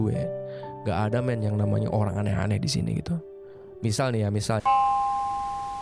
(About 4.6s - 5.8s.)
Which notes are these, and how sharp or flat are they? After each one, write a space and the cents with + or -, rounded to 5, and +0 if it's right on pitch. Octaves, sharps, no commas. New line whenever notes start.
G5 +45 C6 +10